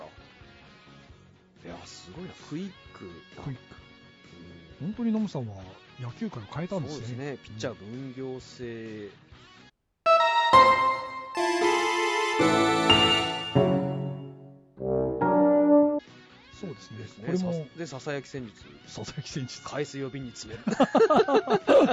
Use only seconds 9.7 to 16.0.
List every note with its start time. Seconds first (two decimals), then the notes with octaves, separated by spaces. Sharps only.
10.06 E5
10.20 A#5
10.53 C5 C6
11.35 E4 F4 A5
11.61 F4 G#4 A4 B5 C6
12.39 A1 B4 E5 F#5 D6
12.90 F7
13.55 C#3 F#3 E4
14.79 C2
15.21 F#3 D4 A#4 G#5